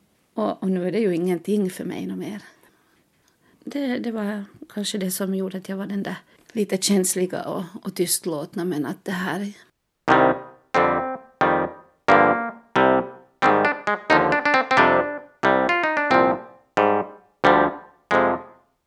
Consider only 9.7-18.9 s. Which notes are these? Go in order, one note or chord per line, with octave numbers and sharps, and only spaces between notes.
C2 C3 D#3 G3
F2 D3 G3 C4
F2 D#3 G3
G2 D3 F3 A#3
C2 C3 G3
G#2 D#3 G3 C4
D4
G#3
D#2 D3 F3 D#4
D4
D4
C4
C4
F2 C3 G3 D4
C2 C3 G3
F4
D#4
D4
C2 A#2 F3 C4
G#2 G3
D2 D3 F3 G3
F2 C3 F3 G#3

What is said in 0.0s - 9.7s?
Och, och nu är det ju ingenting för mig något mer. Det, det var kanske det som gjorde att jag var den där lite känsliga och, och tystlåtna men att det här,